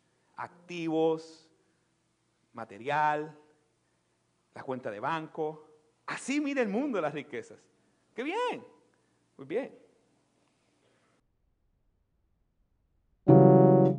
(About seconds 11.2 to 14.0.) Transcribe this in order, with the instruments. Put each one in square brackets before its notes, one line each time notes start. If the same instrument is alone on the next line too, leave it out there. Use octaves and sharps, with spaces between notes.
[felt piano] C#3 E3 G3 [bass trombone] F#3